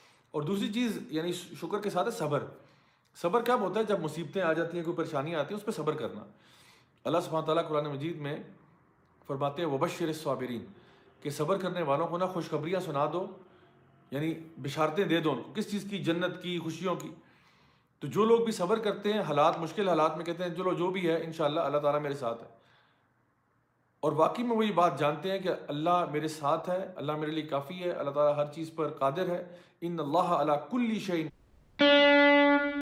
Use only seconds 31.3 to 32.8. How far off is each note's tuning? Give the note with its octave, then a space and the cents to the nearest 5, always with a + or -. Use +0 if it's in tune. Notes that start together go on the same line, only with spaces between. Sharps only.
D4 -40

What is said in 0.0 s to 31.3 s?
اور دوسری چیز یعنی شکر کے ساتھ ہے صبر. صبر کب ہوتا ہے؟ جب مصیبتیں آ جاتی ہیں، کوئی پریشانیاں آتی ہیں اس پہ صبر کرنا. اللہ سبحانہ تعالیٰ قرآن مجید میں فرماتے ہیں، وبشر صابرین کہ صبر کرنے والوں کو نا خوشخبریاں سنا دو. یعنی بشارتیں دے دو کس چیز کی؟ جنت کی، خوشیوں کی. تو جو لوگ بھی صبر کرتے ہیں، حالات، مشکل حالات میں کہتے ہیں، چلو جو بھی ہے، انشاءاللہ اللہ تعالیٰ میرے ساتھ ہے. اور واقعی میں وہ یہ بات جانتے ہیں کہ اللہ میرے ساتھ ہے، اللہ میرے لیے کافی ہے، اللہ تعالیٰ ہر چیز پر قادر ہے۔ ان اللہ اللہ کلی شعین